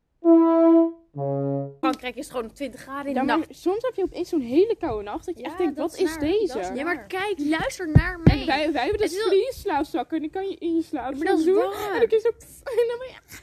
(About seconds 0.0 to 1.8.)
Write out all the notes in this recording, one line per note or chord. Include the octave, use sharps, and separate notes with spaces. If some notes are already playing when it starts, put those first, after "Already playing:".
E4
C#3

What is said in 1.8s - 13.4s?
Frankrijk is het gewoon 20 graden in Ja, de maar nacht. soms heb je opeens zo'n hele koude nacht. Dat je Ja, echt denkt, wat is deze? is Ja, maar kijk, luister naar mij. En wij, wij hebben dus is wel- vliesslaapzakken en die kan je in je slaap maar dat is doen. waar. En dan kun je zo... pff, En dan ben je...